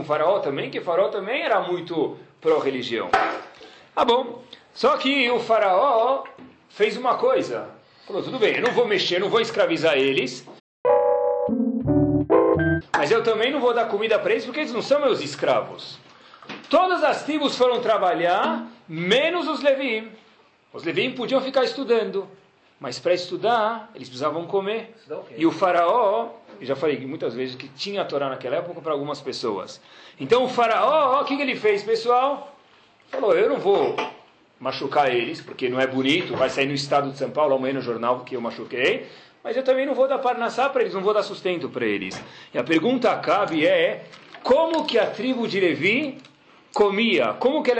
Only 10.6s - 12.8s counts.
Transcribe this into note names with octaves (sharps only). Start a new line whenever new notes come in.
B4 C#5 D5 G#5
A3 A#3 C4
C#2 A2 D3 C#4 D4 F#4
E4 G4 A4 B4 C5 C6
F2 D#3 E4 G6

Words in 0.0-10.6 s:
faraó também, que o faraó também era muito pró-religião. Ah bom, só que o faraó fez uma coisa. Falou, tudo bem, eu não vou mexer, não vou escravizar eles,